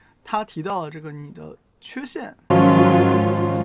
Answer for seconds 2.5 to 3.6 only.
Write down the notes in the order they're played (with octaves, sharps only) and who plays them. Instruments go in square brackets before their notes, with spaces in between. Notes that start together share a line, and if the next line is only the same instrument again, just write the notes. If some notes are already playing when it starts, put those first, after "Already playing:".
Already playing: [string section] G#2 D#3 F#3 C#4 F4 [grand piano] F3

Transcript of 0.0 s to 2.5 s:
她提到了这个你的缺陷，